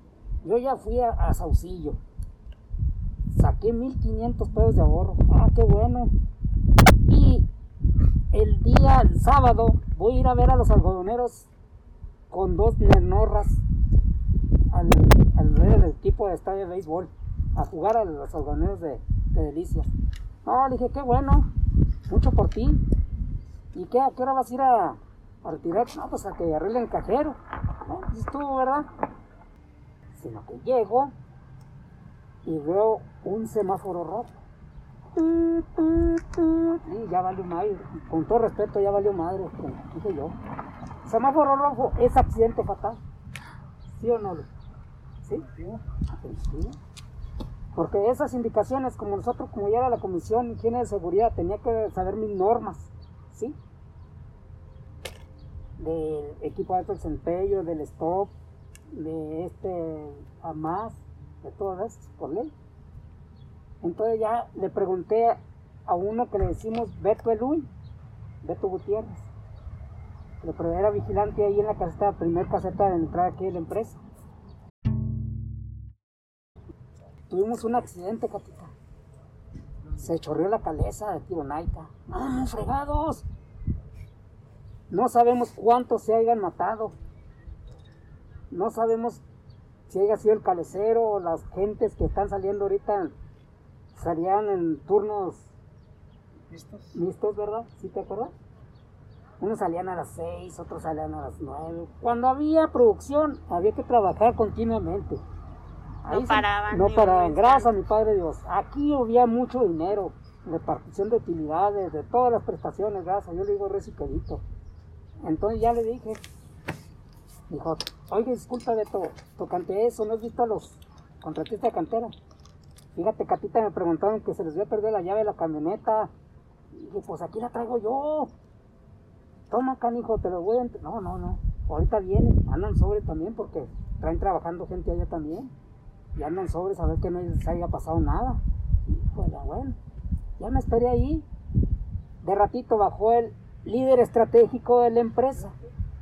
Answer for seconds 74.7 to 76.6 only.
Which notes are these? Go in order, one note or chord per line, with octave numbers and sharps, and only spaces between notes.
C2 G#2 C3 A3